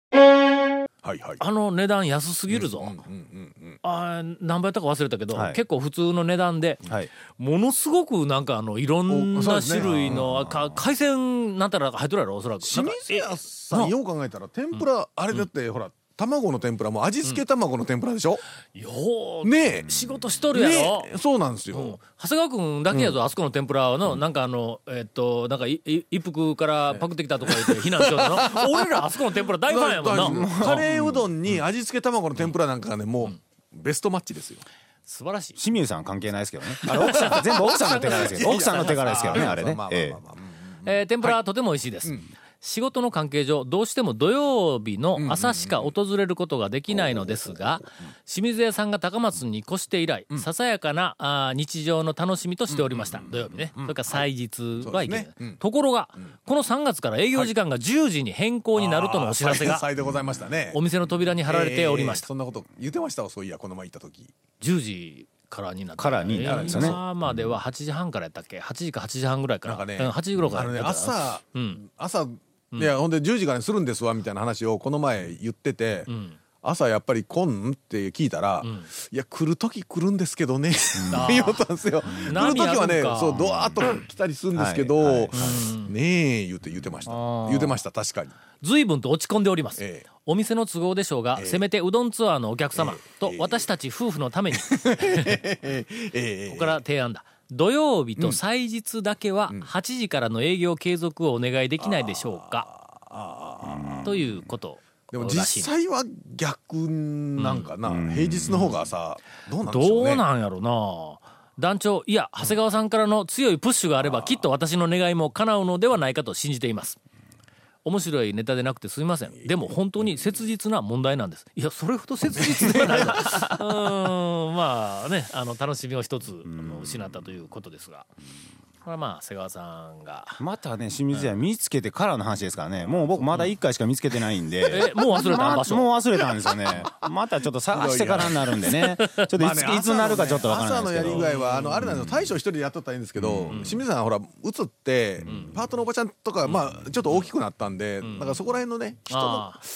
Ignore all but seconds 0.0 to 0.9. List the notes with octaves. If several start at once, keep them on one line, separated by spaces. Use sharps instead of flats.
C#4